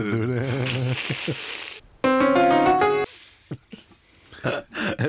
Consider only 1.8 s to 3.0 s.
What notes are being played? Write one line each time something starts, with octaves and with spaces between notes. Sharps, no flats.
C4
C#4
F4
D#4
F#4
G#4